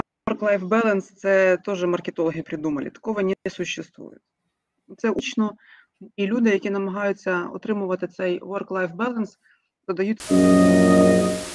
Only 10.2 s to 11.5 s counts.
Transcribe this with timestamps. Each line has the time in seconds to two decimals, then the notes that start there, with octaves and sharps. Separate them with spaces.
10.31 A#1 F#2 D#5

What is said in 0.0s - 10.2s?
work-life balance це теж маркетологи придумали. Такого не существує. Це учно, і люди, які намагаються отримувати цей work-life balance, додають